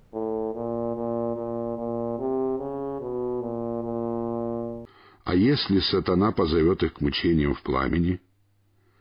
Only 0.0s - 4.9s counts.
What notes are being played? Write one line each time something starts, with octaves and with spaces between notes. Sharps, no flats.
A2
A#2
A#2
A#2
A#2
C3
C#3
B2
A#2
A#2